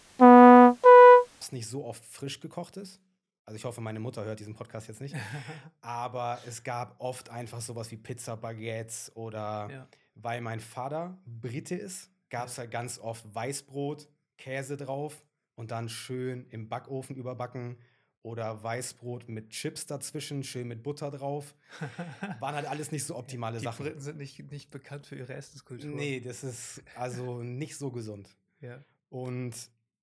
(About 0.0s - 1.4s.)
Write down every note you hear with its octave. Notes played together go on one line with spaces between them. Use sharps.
B3
B4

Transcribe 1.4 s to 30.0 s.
es nicht so oft frisch gekochtes. Also ich hoffe, meine Mutter hört diesen Podcast jetzt nicht. Aber es gab oft einfach sowas wie Pizza, Baguettes oder ja, weil mein Vater Brite ist, gab es halt ganz oft Weißbrot, Käse drauf und dann schön im Backofen überbacken oder Weißbrot mit Chips dazwischen, schön mit Butter drauf. Waren halt alles nicht so optimale die Sachen. Briten sind nicht, nicht bekannt für ihre Essenskultur. Nee, das ist also nicht so gesund. Ja, Und